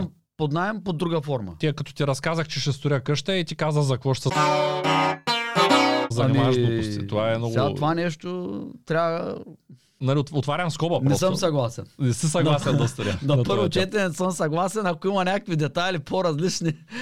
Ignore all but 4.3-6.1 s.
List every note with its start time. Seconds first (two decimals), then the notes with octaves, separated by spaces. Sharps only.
4.31 D3 F#3
4.84 F#2 D#3
5.27 A#3
5.55 F3 G3 C#5
5.69 B2 C#4 D#4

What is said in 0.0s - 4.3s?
съм под найем под друга форма. Тия като ти разказах, че ще строя къща и ти каза за какво ще се